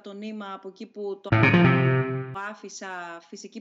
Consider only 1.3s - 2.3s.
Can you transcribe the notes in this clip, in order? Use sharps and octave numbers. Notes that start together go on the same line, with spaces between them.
A2
C3
F3
C3